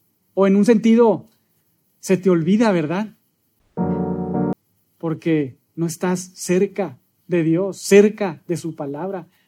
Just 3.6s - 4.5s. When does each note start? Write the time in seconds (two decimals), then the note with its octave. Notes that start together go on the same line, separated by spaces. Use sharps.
3.77 F2 D3 F#3 A#3
4.34 D3 F#3 A#3